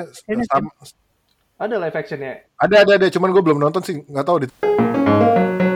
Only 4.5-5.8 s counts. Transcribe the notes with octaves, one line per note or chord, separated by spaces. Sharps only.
G#4
A#2
C#4
G#2
A#3
F#3
F#3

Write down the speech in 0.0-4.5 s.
ada- ini sam- Ada live actionnya. ada ada ada, cuman gue belum nonton sih, nggak tahu deh.